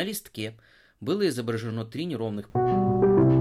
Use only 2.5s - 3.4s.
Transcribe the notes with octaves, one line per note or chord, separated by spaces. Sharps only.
B2 F#4
G3
B2
G3 G4
C3 E4